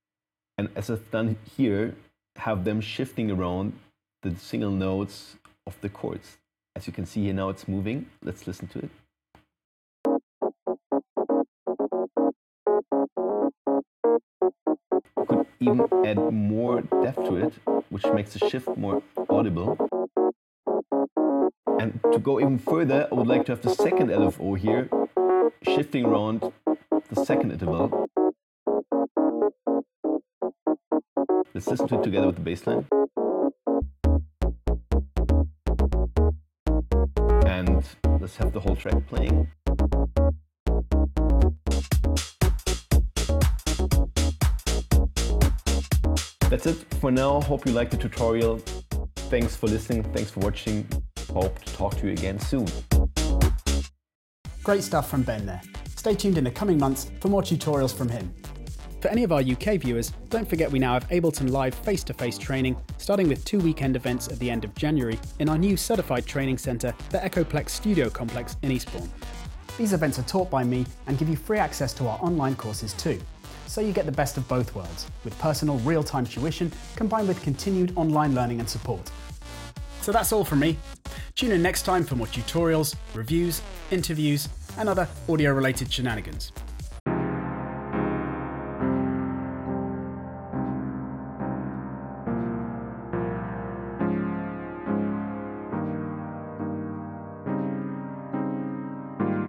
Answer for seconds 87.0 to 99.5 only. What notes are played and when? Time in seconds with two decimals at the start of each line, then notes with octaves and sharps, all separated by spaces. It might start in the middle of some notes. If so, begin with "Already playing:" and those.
87.06 C#2 C3 F3 G#3 D#4
87.93 C#2 C3 F3 G#3 D#4
88.80 F2 C3 G3 C4
89.66 F2 C3 G3 C4
90.53 C#2 C3 G3 C4 D#4
91.39 C#2 C3 G3 C4 D#4
92.26 C2 A#2 F3 A#3
93.13 C2 A#2 F3 A#3
93.99 G#2 F3 G#3 C#4
94.86 G#2 F3 G#3 C#4
95.72 G2 D#3 A#3 D#4
96.59 G2 D#3 A#3 D#4
97.46 C#3 G3 C4 D#4
98.33 C#3 G3 C4 D#4
99.19 G#2 D#3 G3 A#3 F4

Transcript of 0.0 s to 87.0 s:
and as I've done here, have them shifting around the single notes of the chords. As you can see here now it's moving. Let's listen to it. Could even add more depth to it, which makes the shift more audible. And to go even further, I would like to have the second LFO here, shifting around the second interval. Let's listen to it together with the bass line. And let's have the whole track playing. That's it for now. Hope you liked the tutorial. Thanks for listening. Thanks for watching. Hope to talk to you again soon. Great stuff from Ben there. Stay tuned in the coming months for more tutorials from him. For any of our UK viewers, don't forget we now have Ableton Live face to face training, starting with two weekend events at the end of January in our new certified training centre, the Echoplex Studio Complex in Eastbourne. These events are taught by me and give you free access to our online courses too. So you get the best of both worlds, with personal real time tuition combined with continued online learning and support. So that's all from me. Tune in next time for more tutorials, reviews, interviews, and other audio related shenanigans.